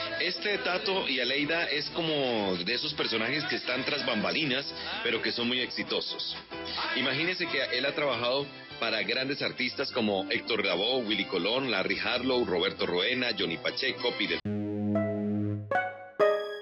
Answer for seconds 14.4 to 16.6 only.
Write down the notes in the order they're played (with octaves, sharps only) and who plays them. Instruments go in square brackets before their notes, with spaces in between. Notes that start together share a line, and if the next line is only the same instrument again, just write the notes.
[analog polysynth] G#2
[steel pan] E5
C#5 F#5
[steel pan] G#4 D5 D#5 [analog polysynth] G#6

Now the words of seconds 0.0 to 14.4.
Este Tato y Aleida es como de esos personajes que están tras bambalinas, pero que son muy exitosos. Imagínense que él ha trabajado para grandes artistas como Héctor Lavoe, Willy Colón, Larry Harlow, Roberto Roena, Johnny Pacheco, Pidel